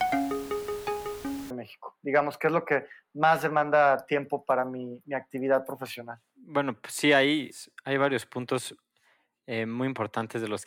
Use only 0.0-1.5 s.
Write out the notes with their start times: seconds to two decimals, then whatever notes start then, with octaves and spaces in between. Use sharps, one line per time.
0.01 F#5
0.12 C#4 F5
0.31 G#4
0.51 G#4
0.68 G#4
0.87 G#4 G#5
1.06 G#4
1.25 C#4